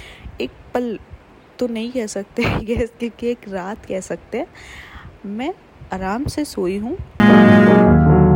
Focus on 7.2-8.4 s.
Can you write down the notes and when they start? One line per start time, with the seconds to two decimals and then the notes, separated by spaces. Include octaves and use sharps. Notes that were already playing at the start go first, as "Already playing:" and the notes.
Already playing: A#2 G#3
7.28 F#3 A#3 D#4 G#4
7.47 A#2
7.67 F#3 A#3 D#4 G#4
7.86 D#2
8.05 D3 F#3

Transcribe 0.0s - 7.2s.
एक पल तो नहीं कह सकते क्योंकि एक रात कह सकते हैं। मैं आराम से सोई हूँ